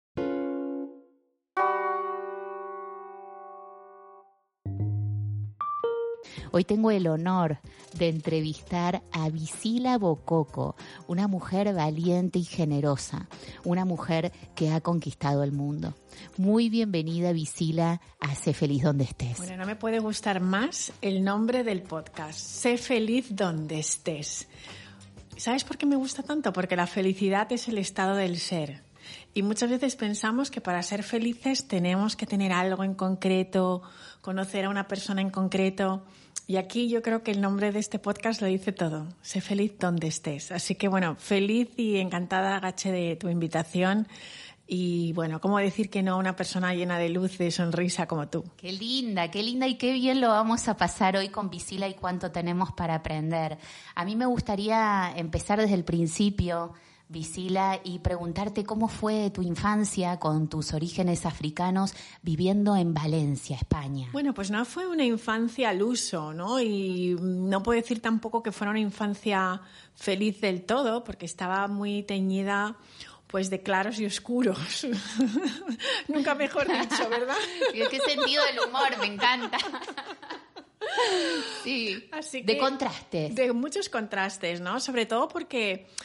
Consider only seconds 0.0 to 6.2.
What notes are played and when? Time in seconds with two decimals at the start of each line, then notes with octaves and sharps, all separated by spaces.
0.17 C#4 F4 A4 B4 C#5
1.57 G3 F#4
4.66 G2
4.80 G#2
5.61 D6
5.84 A#4